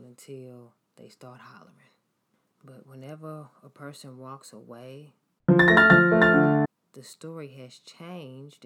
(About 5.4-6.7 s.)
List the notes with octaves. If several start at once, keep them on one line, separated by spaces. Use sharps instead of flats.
F3
A6
A3 A#6
F6 A6
F3 F6 A6
A3
F6 A6
D3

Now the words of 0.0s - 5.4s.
until they start hollering. But whenever a person walks away,